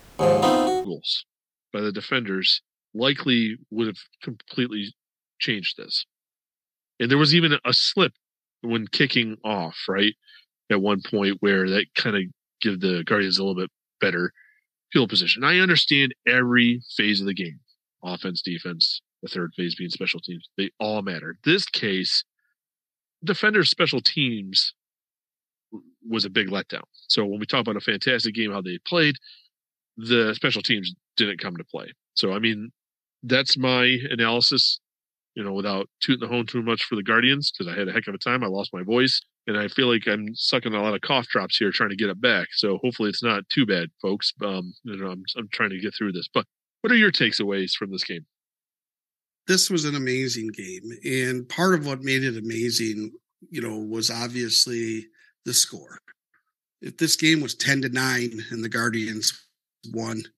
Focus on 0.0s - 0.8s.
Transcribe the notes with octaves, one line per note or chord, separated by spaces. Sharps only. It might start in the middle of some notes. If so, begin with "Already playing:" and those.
D#2 G#2 F3
A3 B3 C4 D#4 F4
F#4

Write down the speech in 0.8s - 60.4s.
goals by the defenders likely would have completely changed this. And there was even a slip when kicking off, right? At one point where that kind of give the Guardians a little bit better field position. I understand every phase of the game, offense, defense, the third phase being special teams. They all matter. This case, defenders special teams was a big letdown. So when we talk about a fantastic game, how they played, the special teams didn't come to play. So I mean, that's my analysis. You know, without tooting the horn too much for the Guardians, because I had a heck of a time. I lost my voice, and I feel like I'm sucking a lot of cough drops here, trying to get it back. So hopefully, it's not too bad, folks. Um, you know, I'm I'm trying to get through this. But what are your takeaways from this game? This was an amazing game, and part of what made it amazing, you know, was obviously the score. If this game was ten to nine and the Guardians won,